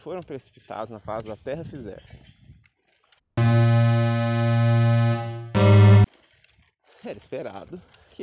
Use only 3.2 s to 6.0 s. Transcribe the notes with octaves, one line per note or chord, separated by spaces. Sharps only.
A#2
G#2 G3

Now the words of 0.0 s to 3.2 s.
foram precipitados na face da Terra fizessem?